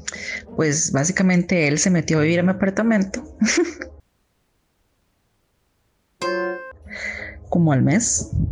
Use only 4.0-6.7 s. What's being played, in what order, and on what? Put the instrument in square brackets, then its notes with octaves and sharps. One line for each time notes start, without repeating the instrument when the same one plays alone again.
[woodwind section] F#3 F4 [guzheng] C5